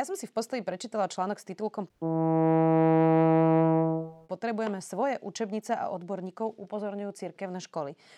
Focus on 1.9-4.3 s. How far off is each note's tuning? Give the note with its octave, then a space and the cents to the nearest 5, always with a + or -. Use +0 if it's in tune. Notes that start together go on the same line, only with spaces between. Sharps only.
E3 -35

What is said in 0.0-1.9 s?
ja som si v postoji prečítala článok s titulkom